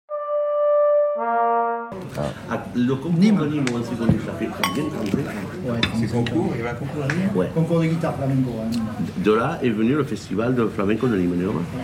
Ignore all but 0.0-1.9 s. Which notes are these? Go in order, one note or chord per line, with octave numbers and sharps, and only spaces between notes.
D5
A#3